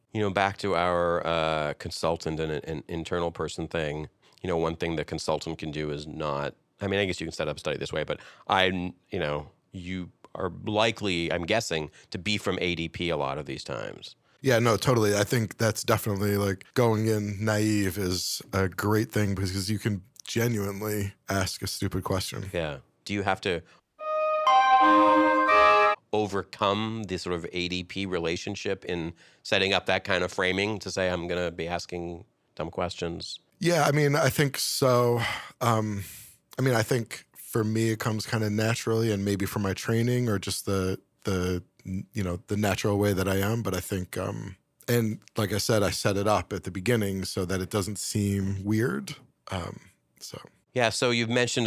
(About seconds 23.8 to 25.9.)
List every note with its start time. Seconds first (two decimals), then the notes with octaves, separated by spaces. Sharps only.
24.00 D#5
24.47 G5 C6
24.83 D#4 C5
25.48 G#4 D#5 D6 E6